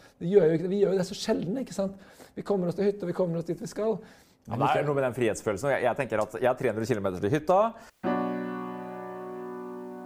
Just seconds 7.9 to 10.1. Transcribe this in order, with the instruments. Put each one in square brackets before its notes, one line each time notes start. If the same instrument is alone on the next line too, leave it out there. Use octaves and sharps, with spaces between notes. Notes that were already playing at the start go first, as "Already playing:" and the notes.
[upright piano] B2 F#3 B3 D4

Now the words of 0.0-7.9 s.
gjør Vi gjør jo det så sjelden. ikke sant? Vi kommer oss til hytta, vi kommer oss dit vi skal. Ja, det er noe med den frihetsfølelsen. Jeg, jeg tenker at jeg har 300 km til hytta.